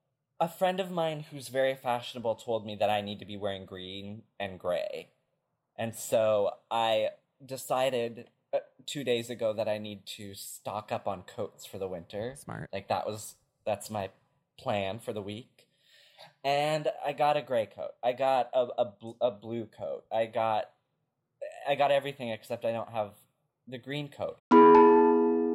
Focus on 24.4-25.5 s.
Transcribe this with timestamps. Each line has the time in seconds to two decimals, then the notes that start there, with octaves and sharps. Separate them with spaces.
24.51 B3 E4 G#4 B5
24.75 A5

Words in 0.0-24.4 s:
a friend of mine who's very fashionable told me that I need to be wearing green and gray. And so I decided uh, 2 days ago that I need to stock up on coats for the winter. Smart. Like that was that's my plan for the week. And I got a gray coat. I got a a, bl- a blue coat. I got I got everything except I don't have the green coat.